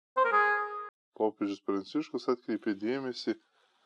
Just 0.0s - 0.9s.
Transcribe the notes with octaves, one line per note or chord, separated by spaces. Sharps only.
C5
A#4
G#4